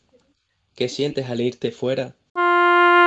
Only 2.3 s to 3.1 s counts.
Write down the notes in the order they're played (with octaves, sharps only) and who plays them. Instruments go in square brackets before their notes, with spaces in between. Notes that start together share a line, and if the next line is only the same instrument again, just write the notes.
[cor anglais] F4